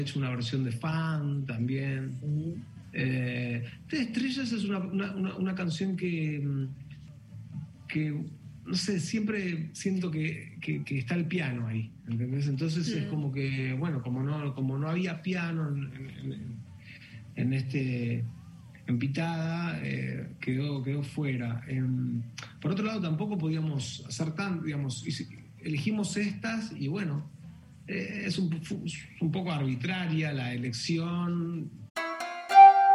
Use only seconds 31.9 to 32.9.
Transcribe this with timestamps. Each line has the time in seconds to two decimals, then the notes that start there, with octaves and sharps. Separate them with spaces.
31.96 E4 C#6
32.20 F4
32.49 G4 F5 G5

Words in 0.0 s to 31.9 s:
hecho una versión de fan también. Eh, Estrellas es una, canción que, que, no sé, siempre siento que, está el piano ahí, ¿entendés? Entonces es como que, bueno, como no, como no había piano en, este en Pitada, eh, quedó, quedó fuera. Em, por otro lado, tampoco podíamos hacer tan, digamos, elegimos estas y bueno, eh, es un, un poco arbitraria la elección,